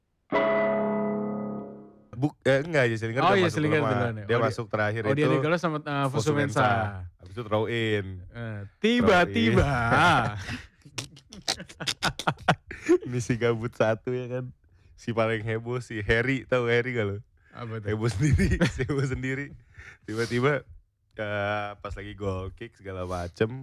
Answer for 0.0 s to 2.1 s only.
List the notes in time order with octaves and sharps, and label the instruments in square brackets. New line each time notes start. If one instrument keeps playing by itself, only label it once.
[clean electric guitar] C#2 G#2 G#3 C#5 E5 B5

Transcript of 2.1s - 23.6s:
buk eh, enggak Jesse Lingard Oh, udah masuk Lingard duluan. ya. Dia dia- masuk terakhir Odion itu. Igalo sama uh, Fosu Fosu Mensah. Mensah. Habis itu throw in. Eh, Tiba-tiba Ini si gabut satu ya kan. Si paling heboh si Harry tahu Harry gak lo? apa tuh? Heboh sendiri, si heboh sendiri. Tiba-tiba eh, pas lagi goal kick segala macem